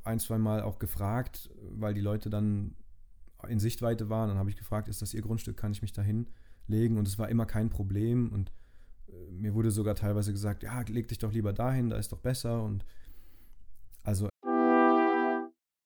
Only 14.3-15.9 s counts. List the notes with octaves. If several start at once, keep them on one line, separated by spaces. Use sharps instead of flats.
B3 E4 G4